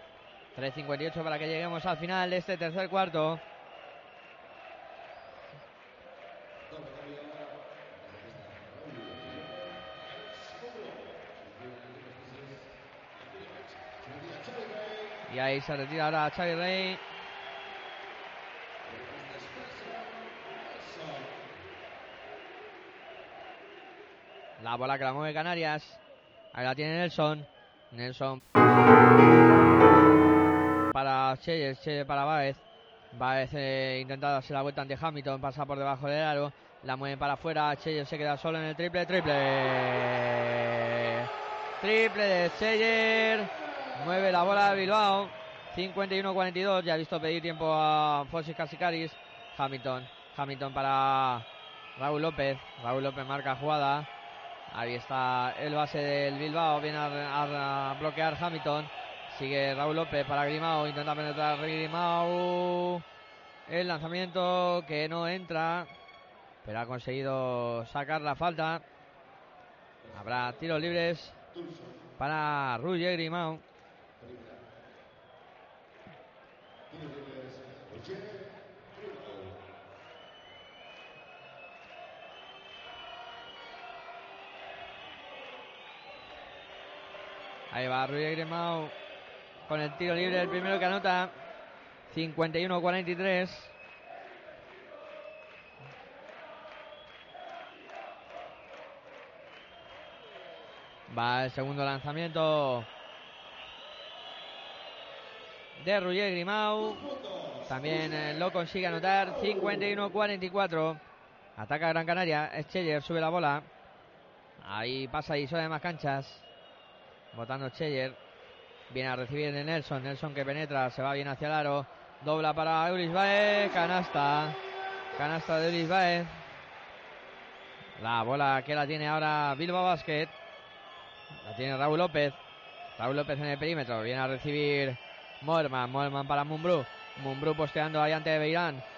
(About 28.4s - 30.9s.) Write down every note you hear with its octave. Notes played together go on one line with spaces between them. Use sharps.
B2 F#4 G#4
A#4
B2 G4 A4
E3 G#4 A#4
F#2
D#3 A4 B4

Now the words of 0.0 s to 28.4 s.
...3.58 para que lleguemos al final de este tercer cuarto... Y ahí se retira ahora Xavi Rey. La bola que la mueve Canarias. Ahí la tiene Nelson. Nelson